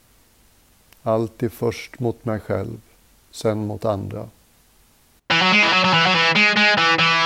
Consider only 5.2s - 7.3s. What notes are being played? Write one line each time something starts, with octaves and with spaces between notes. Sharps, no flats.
E3
F#3
G#3
E3
F#3
F#3
E3
F#3
E3
G#3
G#3
E3
E3